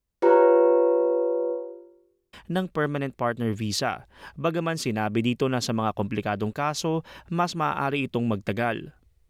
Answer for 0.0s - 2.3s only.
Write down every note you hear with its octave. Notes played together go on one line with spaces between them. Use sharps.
F4 G4 B4 C#5 A#5